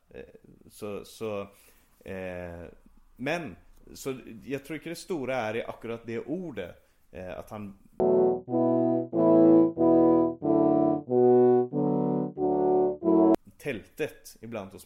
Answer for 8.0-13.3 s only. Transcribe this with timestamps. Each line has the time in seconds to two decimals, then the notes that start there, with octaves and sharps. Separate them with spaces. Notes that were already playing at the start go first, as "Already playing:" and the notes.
Already playing: E2 B2 F#3 A3 F#4
8.48 B2 B3 E4
9.13 A2 E3 B3 E4
9.77 E2 B2 B3 E4
10.42 F#2 D3 A3 E4
11.08 B2 B3 F#4
11.73 D3 F#3 B3
12.37 D2 D3 F#3 D4 F#4
13.03 F#2 F#3 A3 E4